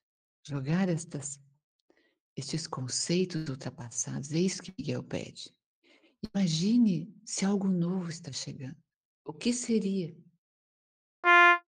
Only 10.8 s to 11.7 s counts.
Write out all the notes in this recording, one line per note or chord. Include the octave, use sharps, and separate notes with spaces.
F4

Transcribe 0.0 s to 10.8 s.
jogar estas, estes conceitos ultrapassados. É isso que Miguel pede. Imagine se algo novo está chegando. O que seria?